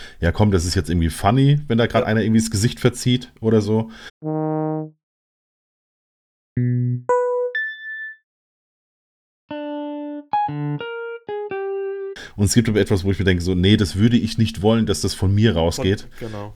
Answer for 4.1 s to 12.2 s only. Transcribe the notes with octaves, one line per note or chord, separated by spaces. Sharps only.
D#3
B2
B4
A6
D4
G#5
D3
A#4
G#4
G4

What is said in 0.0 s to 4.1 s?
ja komm, das ist jetzt irgendwie funny, wenn da gerade ja. einer irgendwie das Gesicht verzieht oder so.